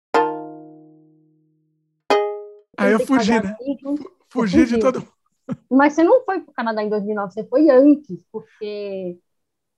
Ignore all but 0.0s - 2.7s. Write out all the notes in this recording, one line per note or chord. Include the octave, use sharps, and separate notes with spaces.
D#3 F4 A5
G#4 D#5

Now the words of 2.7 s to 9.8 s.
Aí eu fugi, né? Fugi de todo Mas você não foi para o Canadá em 2009, você foi antes, porque